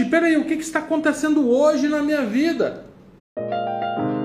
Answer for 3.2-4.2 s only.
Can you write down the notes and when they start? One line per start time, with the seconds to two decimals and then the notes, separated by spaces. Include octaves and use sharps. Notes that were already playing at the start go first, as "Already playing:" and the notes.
3.37 A#2 G#3 D#5
3.52 F5
3.67 G5
3.82 F5
3.97 C3 D#3 G#3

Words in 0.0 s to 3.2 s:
Peraí, o que, que está acontecendo hoje na minha vida?